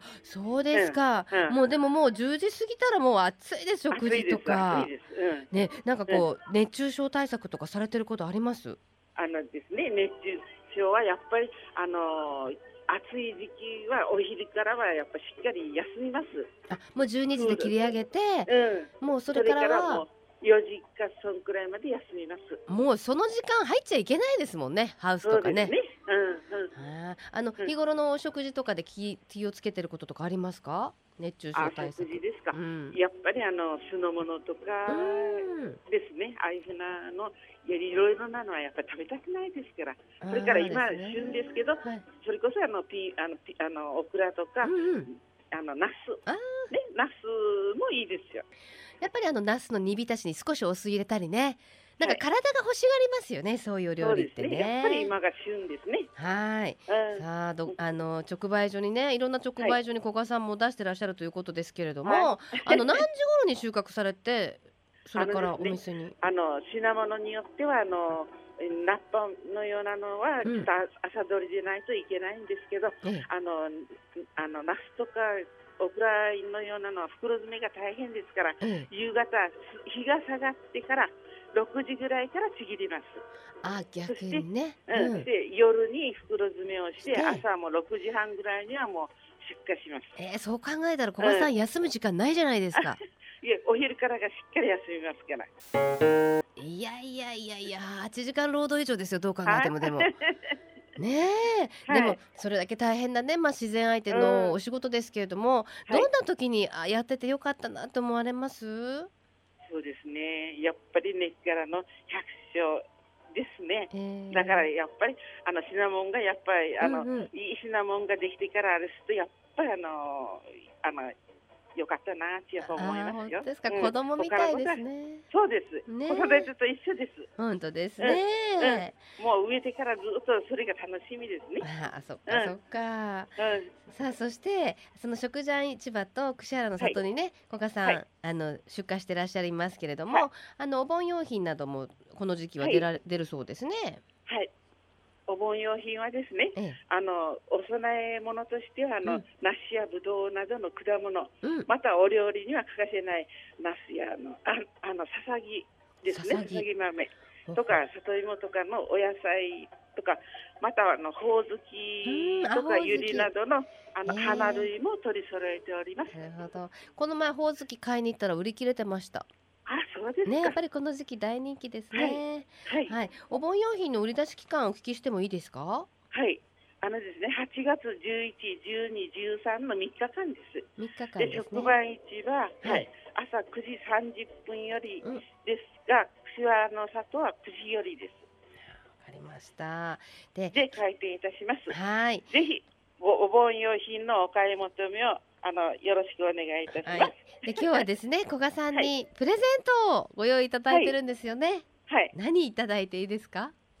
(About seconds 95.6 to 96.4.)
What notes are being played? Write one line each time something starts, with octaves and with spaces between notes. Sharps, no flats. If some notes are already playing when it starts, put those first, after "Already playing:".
C#3
D#3